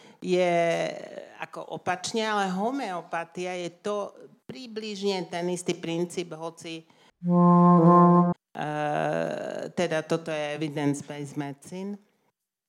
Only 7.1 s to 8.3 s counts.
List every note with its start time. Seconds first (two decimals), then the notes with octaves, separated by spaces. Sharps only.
7.22 F3
7.78 E3
7.86 F3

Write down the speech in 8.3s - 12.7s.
uh, teda toto je evidence-based medicine.